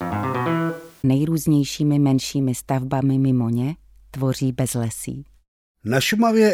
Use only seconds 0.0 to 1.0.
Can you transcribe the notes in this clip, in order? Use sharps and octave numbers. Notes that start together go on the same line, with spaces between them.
F2
G#2
C3
B2
E3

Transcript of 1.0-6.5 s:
nejrůznějšími menšími stavbami mimo ně tvoří bezlesí. Na Šumavě